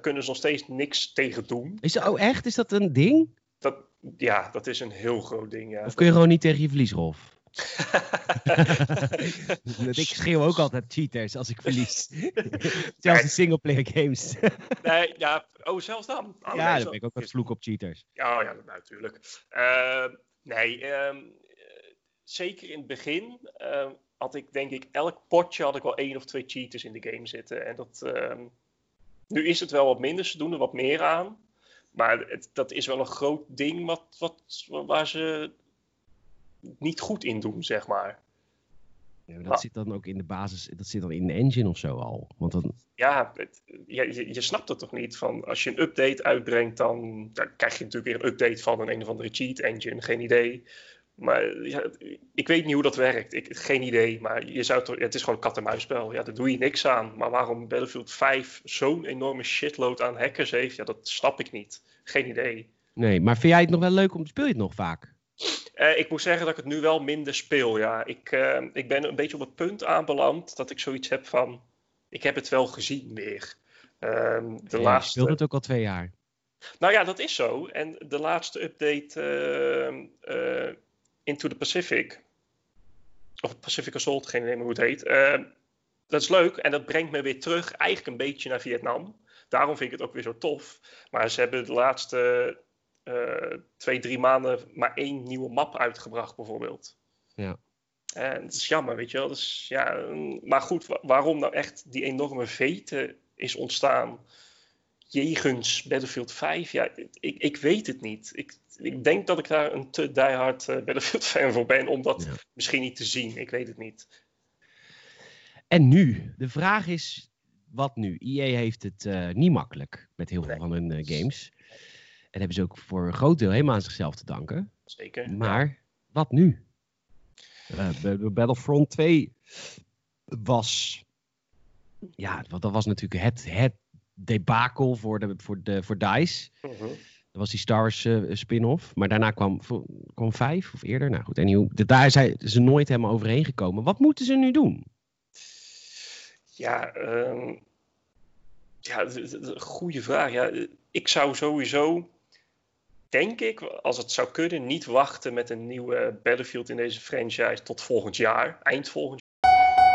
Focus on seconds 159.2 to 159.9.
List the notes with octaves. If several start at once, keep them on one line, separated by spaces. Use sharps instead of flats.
F#5
F#5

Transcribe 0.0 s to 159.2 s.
kunnen ze nog steeds niks tegen doen. Is dat, oh, echt? Is dat een ding? Dat, ja, dat is een heel groot ding. Ja. Of kun je gewoon niet tegen je verlies, Rolf? ik schreeuw ook altijd cheaters als ik verlies. Zelfs in singleplayer games. nee, ja, oh, zelfs dan. Oh, nee, ja, dan ben ik ook wat vloek op cheaters. Ja, ja, natuurlijk. Eh, nee, ehm, eh, zeker in het begin ehm, had ik denk ik elk potje had ik wel één of twee cheaters in de game zitten. En dat, ehm, nu is het wel wat minder, ze doen er wat meer aan. Maar het, dat is wel een groot ding wat, wat, waar ze niet goed in doen, zeg maar. Ja, maar dat Ah. zit dan ook in de basis, dat zit dan in de engine of zo al. Want dan, Ja, het, ja, je, je snapt het toch niet? Van als je een update uitbrengt, dan, dan krijg je natuurlijk weer een update van een, een of andere cheat engine. Geen idee. Maar ja, ik weet niet hoe dat werkt. Ik, geen idee. Maar je zou toch, het is gewoon een kat-en-muisspel. Ja, daar doe je niks aan. Maar waarom Battlefield 5 zo'n enorme shitload aan hackers heeft, ja, dat snap ik niet. Geen idee. nee, maar vind jij het nog wel leuk om je het nog vaak? Eh, ik moet zeggen dat ik het nu wel minder speel. Ja. Ik, eh, ik ben een beetje op het punt aanbeland dat ik zoiets heb van. Ik heb het wel gezien weer. Ehm, de Ja, Je laatste. speelt het ook al twee jaar. Nou ja, dat is zo. En de laatste update eh, eh, Into the Pacific, of Pacific Assault, geen idee meer hoe het heet. eh, dat is leuk en dat brengt me weer terug, eigenlijk een beetje naar Vietnam. Daarom vind ik het ook weer zo tof. Maar ze hebben de laatste eh, twee, drie maanden maar één nieuwe map uitgebracht, bijvoorbeeld. Ja. En het is jammer, weet je wel. Dus, ja, mm, maar goed, wa- waarom nou echt die enorme vete is ontstaan jegens Battlefield 5? Ja, ik, ik weet het niet. Ik, ik denk dat ik daar een te diehard eh, Battlefield fan voor ben om dat Ja. misschien niet te zien. Ik weet het niet. En nu? De vraag is, wat nu? EA heeft het eh, niet makkelijk met heel veel Nee. van hun eh, games. En hebben ze ook voor een groot deel helemaal aan zichzelf te danken. Zeker. Maar, wat nu? Uh, Battlefront 2 was. Ja, dat was natuurlijk het, het debakel voor, de, voor, de, voor DICE. -huh. Dat was die Star Wars uh, spin-off. Maar daarna kwam, kwam 5 of eerder. Nou goed, en daar zijn ze nooit helemaal overheen gekomen. Wat moeten ze nu doen? Ja, um, ja, goede vraag. Ja, ik zou sowieso, denk ik, als het zou kunnen, niet wachten met een nieuwe Battlefield in deze franchise tot volgend jaar. Eind volgend